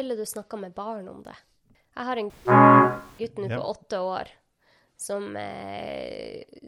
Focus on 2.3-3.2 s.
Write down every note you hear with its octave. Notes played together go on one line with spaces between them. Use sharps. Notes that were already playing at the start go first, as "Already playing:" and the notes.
B2 G#3 C#4